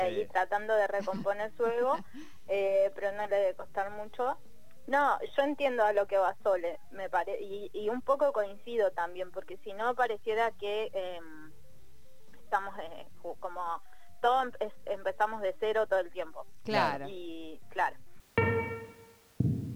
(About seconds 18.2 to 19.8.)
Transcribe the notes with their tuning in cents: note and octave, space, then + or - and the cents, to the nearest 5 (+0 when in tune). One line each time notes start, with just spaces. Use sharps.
A#4 -40